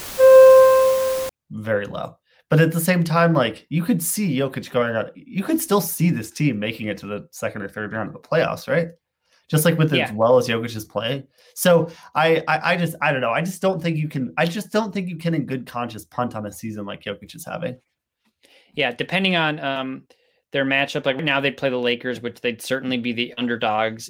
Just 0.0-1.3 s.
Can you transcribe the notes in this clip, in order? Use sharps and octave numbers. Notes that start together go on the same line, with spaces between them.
C5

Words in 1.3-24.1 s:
very low. But at the same time, like you could see Jokic going on, you could still see this team making it to the second or third round of the playoffs, right? just like with Yeah. as well as Jokic is playing. So I, I I just I don't know. I just don't think you can. I just don't think you can in good conscience punt on a season like Jokic is having. Yeah, depending on um their matchup, like right now they'd play the Lakers, which they'd certainly be the underdogs